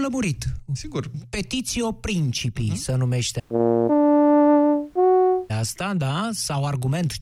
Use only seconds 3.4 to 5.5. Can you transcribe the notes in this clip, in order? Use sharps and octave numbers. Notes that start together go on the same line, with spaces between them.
A#2
D4
F#4